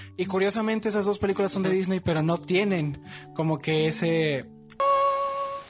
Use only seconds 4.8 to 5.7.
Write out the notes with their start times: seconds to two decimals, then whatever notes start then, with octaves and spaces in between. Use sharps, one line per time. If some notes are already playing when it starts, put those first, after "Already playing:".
Already playing: C#5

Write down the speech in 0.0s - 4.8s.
Y curiosamente esas dos películas son de Disney, pero no tienen como que ese